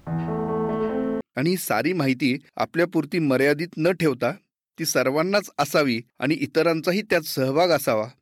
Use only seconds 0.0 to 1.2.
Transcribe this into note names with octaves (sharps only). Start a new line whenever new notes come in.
E2
A3
A3
A3
C4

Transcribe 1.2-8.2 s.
आणि ही सारी माहिती आपल्यापुरती मर्यादित न ठेवता ती सर्वांनाच असावी आणि इतरांचाही त्यात सहभाग असावा